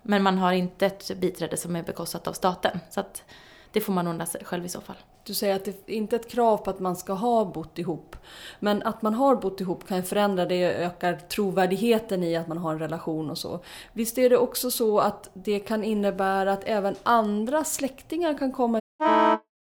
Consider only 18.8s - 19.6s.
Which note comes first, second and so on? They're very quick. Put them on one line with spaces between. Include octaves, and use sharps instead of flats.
D#4 E4 A3